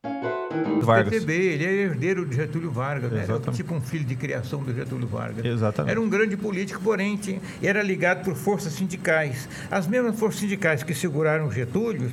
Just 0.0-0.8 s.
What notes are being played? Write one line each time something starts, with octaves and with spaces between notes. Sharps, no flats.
C#4 F5
F#4 A4 B4 C5 E5
D#3 E3
G#2 D#3 G3 A3 C4 D#4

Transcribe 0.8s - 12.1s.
Vargas. PTB, ele era herdeiro de Getúlio Vargas, né? era tipo um filho de criação do Getúlio Vargas. Exatamente. Era um grande político, porém tinha, era ligado por forças sindicais. As mesmas forças sindicais que seguraram Getúlio,